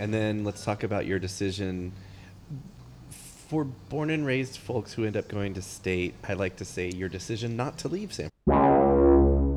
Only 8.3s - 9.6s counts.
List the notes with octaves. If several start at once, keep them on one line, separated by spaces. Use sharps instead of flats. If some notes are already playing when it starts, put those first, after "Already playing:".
C#2